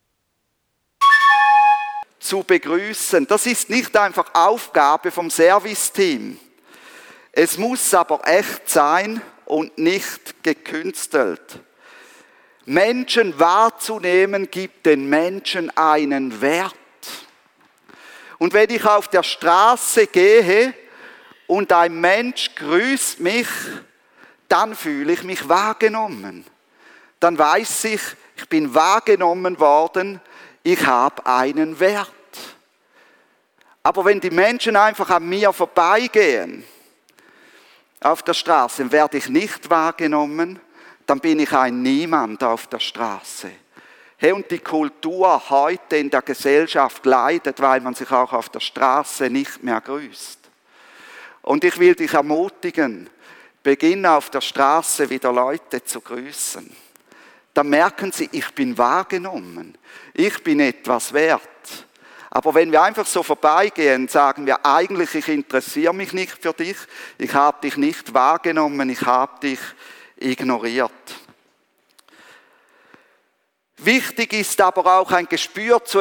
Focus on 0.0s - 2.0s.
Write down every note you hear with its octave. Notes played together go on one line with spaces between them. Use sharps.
C#6
A6
C#6
G#5